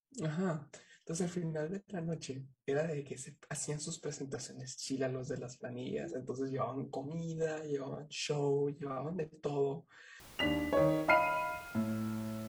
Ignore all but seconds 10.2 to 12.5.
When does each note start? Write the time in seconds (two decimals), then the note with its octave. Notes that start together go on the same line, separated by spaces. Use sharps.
10.39 D#2 D4 B6 F7
10.73 D#3 C#5
11.08 D#5 F5 B5 F6 C7 D#7
11.75 A2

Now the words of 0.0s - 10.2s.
ajá. Entonces al final de la noche era de que se hacían sus presentaciones chilas los de las planillas. Entonces llevaban comida, llevaban show, llevaban de todo.